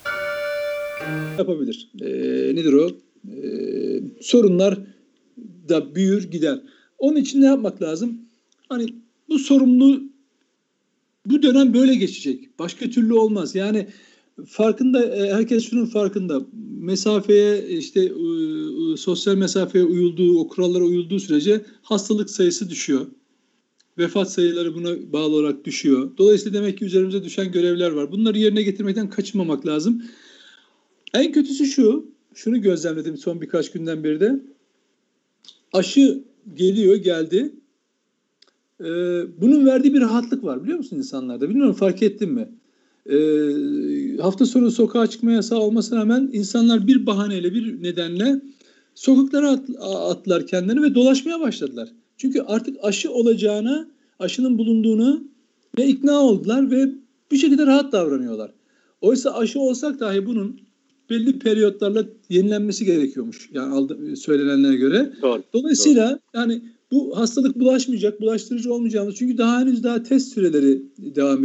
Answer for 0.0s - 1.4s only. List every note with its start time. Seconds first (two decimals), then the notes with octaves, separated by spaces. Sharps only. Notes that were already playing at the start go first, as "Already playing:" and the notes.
0.06 D5 F6 F#6 C#7
0.97 D#3 D7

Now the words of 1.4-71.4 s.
yapabilir. E, nedir o? E, sorunlar da büyür gider. Onun için ne yapmak lazım? Hani bu sorumlu bu dönem böyle geçecek. Başka türlü olmaz. Yani farkında e, herkes şunun farkında. Mesafeye işte sosyal mesafeye uyulduğu, o kurallara uyulduğu sürece hastalık sayısı düşüyor. Vefat sayıları buna bağlı olarak düşüyor. Dolayısıyla demek ki üzerimize düşen görevler var. Bunları yerine getirmekten kaçınmamak lazım. En kötüsü şu, şunu gözlemledim son birkaç günden beri de. Aşı geliyor, geldi. Ee, bunun verdiği bir rahatlık var biliyor musun insanlarda? Bilmiyorum fark ettin mi? Ee, hafta sonu sokağa çıkma yasağı olmasına rağmen insanlar bir bahaneyle, bir nedenle sokaklara at, attılar kendilerini ve dolaşmaya başladılar. Çünkü artık aşı olacağına, aşının bulunduğunu ve ikna oldular ve bir şekilde rahat davranıyorlar. Oysa aşı olsak dahi bunun belli periyotlarla yenilenmesi gerekiyormuş. Yani aldı, söylenenlere göre. Doğru, Dolayısıyla doğru. yani bu hastalık bulaşmayacak, bulaştırıcı olmayacağımız. Çünkü daha henüz daha test süreleri devam